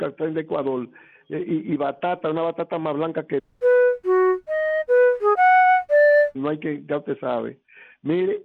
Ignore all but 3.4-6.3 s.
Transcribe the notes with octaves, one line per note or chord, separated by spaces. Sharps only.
B4
F#4
D#5
B4
G#4
F#5
D5